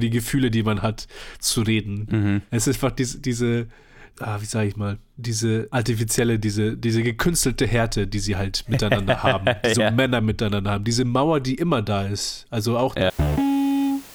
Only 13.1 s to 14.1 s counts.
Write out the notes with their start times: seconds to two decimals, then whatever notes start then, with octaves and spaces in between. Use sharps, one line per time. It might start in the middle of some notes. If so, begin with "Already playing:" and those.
13.19 D2
13.38 C#4